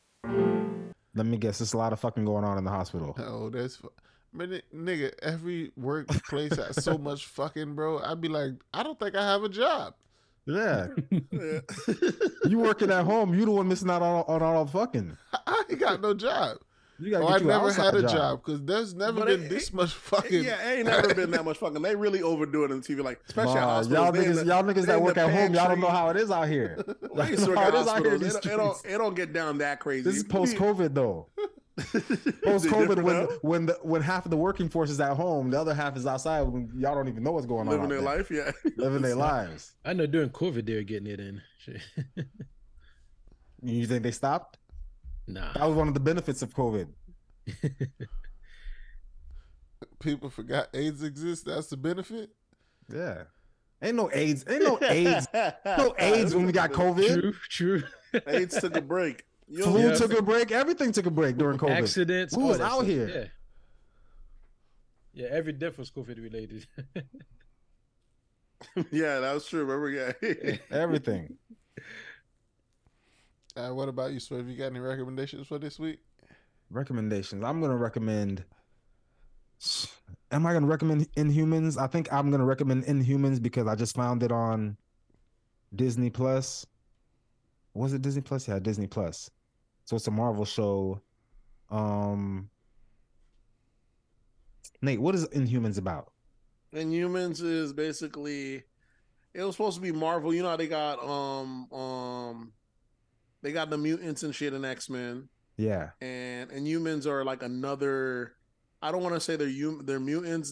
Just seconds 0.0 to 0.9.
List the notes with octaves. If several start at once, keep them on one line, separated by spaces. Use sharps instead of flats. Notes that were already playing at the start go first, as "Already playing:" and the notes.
A#2 F3 G3 A3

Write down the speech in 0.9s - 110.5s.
Let me guess. There's a lot of fucking going on in the hospital. Oh, that's fu- man, nigga. Every workplace has so much fucking, bro. I'd be like, I don't think I have a job. Yeah, Yeah. you working at home. You the one missing out on, on all the fucking. I ain't got no job. You gotta Oh, get I you never had a job because there's never But been it- this much fucking. yeah, ain't never been that much fucking. They really overdo it on TV, like especially at hospitals. y'all niggas, the- y'all niggas that work at home, y'all don't know how it is out here. I used to work at it is out here in hospitals. It, these it don't, it don't get down that crazy. This is post COVID though. Post COVID, when when the when half of the working force is at home, the other half is outside. When y'all don't even know what's going living on. Living their there. life, yeah. living their lives. I know during COVID they were getting it in. You think they stopped? Nah. That was one of the benefits of COVID. People forgot AIDS exists. That's the benefit. Yeah. Ain't no AIDS. Ain't no AIDS. no AIDS when we got COVID. True, true. AIDS took a break. You Flu Yeah. took a break. Everything took a break during COVID. Accidents. We all was out stuff. here. Yeah. Yeah, every death was COVID related. yeah, that was true. Remember, yeah. Everything. Uh, what about you, Swerve? You got any recommendations for this week? Recommendations. I'm gonna recommend. Am I gonna recommend Inhumans? I think I'm gonna recommend Inhumans because I just found it on Disney Plus. Was it Disney Plus? Yeah, Disney Plus. So it's a Marvel show. Um, Nate, what is Inhumans about? and humans is basically it was supposed to be Marvel. You know how they got um um they got the mutants and shit in X Men, Yeah, and and humans are like another. I don't want to say they're hum- they're mutants.